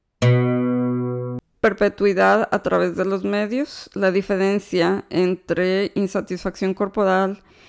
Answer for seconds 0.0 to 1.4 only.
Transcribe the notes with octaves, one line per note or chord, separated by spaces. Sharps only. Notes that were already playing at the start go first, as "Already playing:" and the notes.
B2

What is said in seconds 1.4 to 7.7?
perpetuidad a través de los medios, la diferencia entre insatisfacción corporal